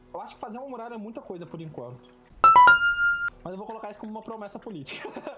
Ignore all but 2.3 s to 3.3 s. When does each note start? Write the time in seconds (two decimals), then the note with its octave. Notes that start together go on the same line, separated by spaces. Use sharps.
2.44 E6
2.56 B5
2.67 F6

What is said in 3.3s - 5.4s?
Mas eu vou colocar isso como uma promessa política.